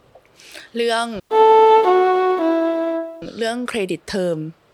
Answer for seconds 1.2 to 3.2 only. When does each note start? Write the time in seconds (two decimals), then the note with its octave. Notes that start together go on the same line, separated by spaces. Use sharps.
1.33 A4
1.87 F#4
2.41 E4